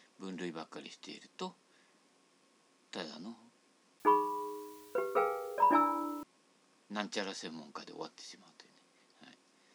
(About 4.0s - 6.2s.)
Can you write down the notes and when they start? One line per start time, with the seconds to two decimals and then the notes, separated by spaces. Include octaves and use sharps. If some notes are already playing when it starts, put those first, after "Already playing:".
4.05 D#4 G#4 B5 C#6
4.95 G4 B4
5.15 G#4 A#4 B4 F5 G5 G#5
5.58 D5 A#5 B5
5.71 D4 E4 D5 G#5 A#5 E6